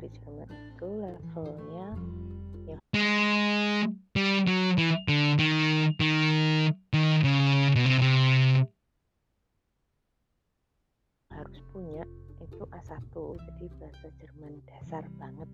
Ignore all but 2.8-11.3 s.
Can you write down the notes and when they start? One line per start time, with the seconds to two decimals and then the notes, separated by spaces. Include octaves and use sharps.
2.94 G#3
4.16 G3
4.48 F#3
4.78 E3
5.08 D3
5.39 D#3
6.00 D#3
6.93 D#3
7.24 C#3
7.76 B2
7.86 C3
8.01 C3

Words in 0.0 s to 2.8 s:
di Jerman itu levelnya yang